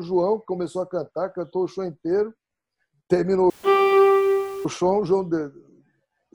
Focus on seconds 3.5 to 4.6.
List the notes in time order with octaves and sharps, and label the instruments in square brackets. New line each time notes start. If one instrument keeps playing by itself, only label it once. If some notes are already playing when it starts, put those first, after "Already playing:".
[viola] G4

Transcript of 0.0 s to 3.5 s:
o João, começou a cantar, cantou o show inteiro. Terminou